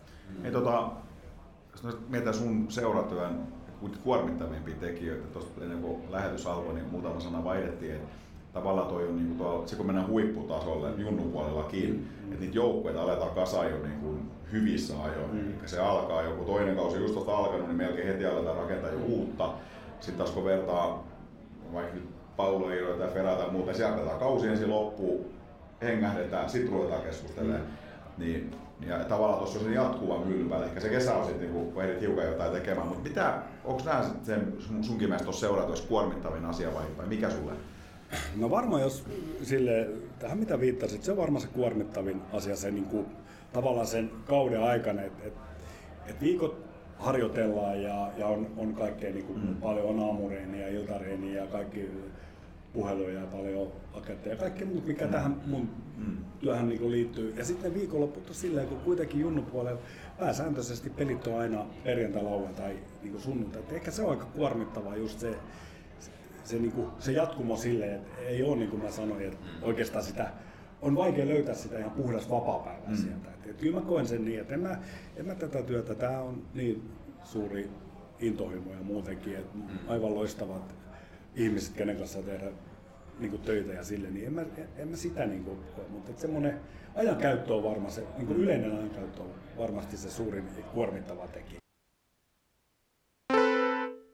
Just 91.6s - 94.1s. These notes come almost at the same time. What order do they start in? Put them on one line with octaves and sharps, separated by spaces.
C4 A4 B4